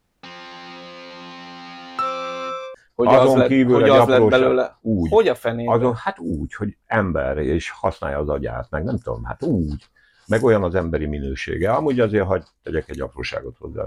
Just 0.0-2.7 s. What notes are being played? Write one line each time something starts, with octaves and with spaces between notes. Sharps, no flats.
F3 C4
C5 D6 E6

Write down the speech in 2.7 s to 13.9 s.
hogy az Azon lett, kívül hogy az lett belőle. Úgy. Hogy a fenében? Azon, hát úgy, hogy ember, és használja az agyát, meg nem tudom, hát úgy. Meg olyan az emberi minősége. Amúgy azért hagy tegyek egy apróságot hozzá,